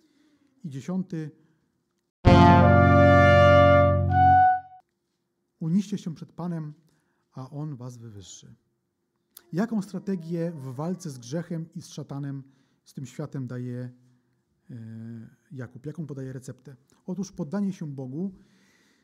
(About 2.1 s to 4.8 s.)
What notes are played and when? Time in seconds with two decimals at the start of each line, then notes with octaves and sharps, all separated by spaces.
2.26 F#2 A#2 C#3 F3
2.62 D5 F5
4.10 F#5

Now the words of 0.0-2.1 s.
I dziesiąty,